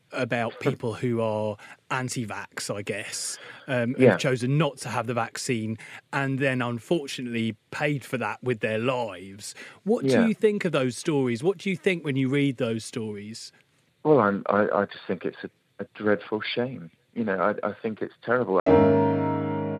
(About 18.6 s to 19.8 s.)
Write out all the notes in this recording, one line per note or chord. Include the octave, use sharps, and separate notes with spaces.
G#2 D#3 A#3 C#4 E5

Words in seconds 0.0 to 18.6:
about people who are anti vax, I guess, um, yeah. who've chosen not to have the vaccine and then unfortunately paid for that with their lives. What yeah. do you think of those stories? What do you think when you read those stories? Well, I'm, i I, just think it's a, a dreadful shame. You know, I, I think it's terrible.